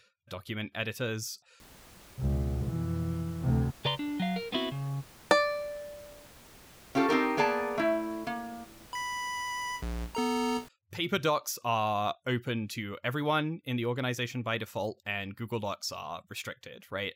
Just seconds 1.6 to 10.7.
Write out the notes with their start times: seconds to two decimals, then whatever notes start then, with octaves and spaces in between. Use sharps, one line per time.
2.19 C#2 B2
2.66 F2 E3
3.40 D2 C3
3.85 C#3 B4 D5 A#5 C6
3.99 D4
4.20 F#3 F5
4.36 A#4
4.52 B3 C4 E4 F#4
4.71 C#3
5.31 D5
6.95 C#4 F4 G4 A4
7.09 C4 D#4 G4 A#4
7.37 A#3 B3 G#4 D5 A5
7.78 A3 E4
8.27 A#3
8.93 B5 B6
9.82 A#1
10.15 B3 A4 A#5